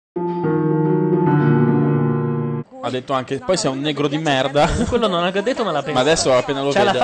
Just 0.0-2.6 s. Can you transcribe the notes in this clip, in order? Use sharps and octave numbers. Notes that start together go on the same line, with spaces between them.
F3
D#3
F3
F#3
F3
D3
A#2
B2
D3
A#2